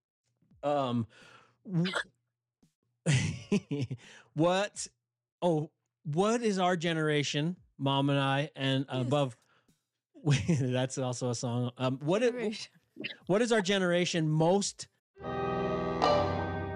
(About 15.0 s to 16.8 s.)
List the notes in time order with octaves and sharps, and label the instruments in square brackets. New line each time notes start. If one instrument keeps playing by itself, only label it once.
[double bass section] B1 D3 F#3 [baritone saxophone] E2 [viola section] G4 D#5
[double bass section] C2 F#2 C3 [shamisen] E3 F#4 D5 [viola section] D#4 G4